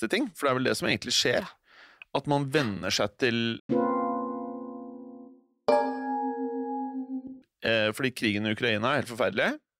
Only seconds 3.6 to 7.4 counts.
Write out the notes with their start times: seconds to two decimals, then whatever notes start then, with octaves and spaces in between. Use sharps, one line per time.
3.69 A#3 C4 C#4 F4 B4
5.68 C4 A#4 D5 G#5